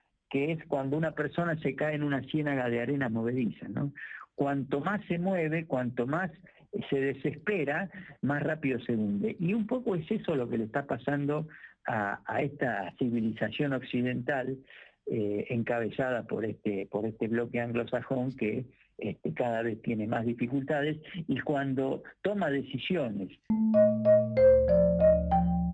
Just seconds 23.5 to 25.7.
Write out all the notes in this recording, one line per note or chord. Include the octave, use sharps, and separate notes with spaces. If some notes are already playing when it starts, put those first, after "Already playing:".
Already playing: A3
A#2 D#5
A#2 D#5
D2 C5
F3 D5
D2 D#5
F3 G5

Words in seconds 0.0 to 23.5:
que es cuando una persona se cae en una ciénaga de arena movediza. ¿no? Cuanto más se mueve, cuanto más se desespera, más rápido se hunde. Y un poco es eso lo que le está pasando a, esta civilización occidental eh, encabezada por este, por este bloque anglosajón que este, cada vez tiene más dificultades y cuando toma decisiones